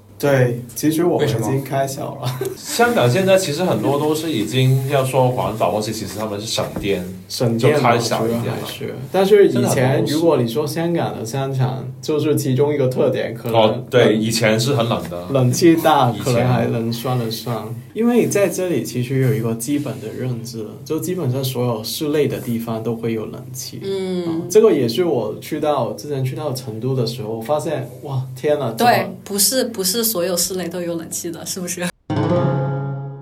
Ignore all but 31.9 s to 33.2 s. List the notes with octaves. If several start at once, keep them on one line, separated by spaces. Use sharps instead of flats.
D#3
D3
E3
F3
C#3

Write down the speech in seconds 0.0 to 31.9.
对，其实我们已经开小了，香港现在其实很多都是已经要说环保，或是其实他们是省电，省电就开小一点是。但是以前如果你说香港的商场，就是其中一个特点，可能哦，对，以前是很冷的。冷气大，以前可能还能算得上。因为在这里其实有一个基本的认知，就基本上所有室内的地方都会有冷气。嗯，啊这个也是我去到之前去到成都的时候发现，哇，天呐，怎么对，不是不是所有室内都有冷气的，是不是？